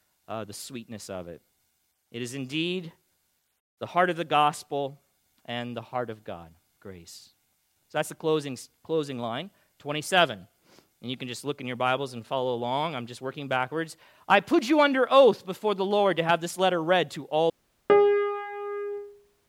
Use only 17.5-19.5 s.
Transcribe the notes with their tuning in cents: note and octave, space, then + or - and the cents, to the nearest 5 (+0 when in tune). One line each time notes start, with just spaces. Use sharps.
G#4 -30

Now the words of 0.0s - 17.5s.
uh, the sweetness of it. It is indeed the heart of the gospel and the heart of God, grace. So that's the closing, closing line, 27. And you can just look in your Bibles and follow along. I'm just working backwards. I put you under oath before the Lord to have this letter read to all